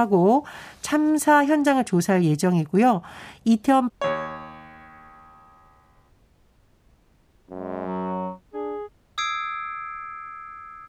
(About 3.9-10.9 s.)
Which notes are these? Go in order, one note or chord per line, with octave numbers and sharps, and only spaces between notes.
D#2 C#5
F#2 G#3
F#3
D4 G#4
D#6 E6 G#6 C7 D7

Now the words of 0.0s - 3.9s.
하고 참사 현장을 조사할 예정이고요. 이태원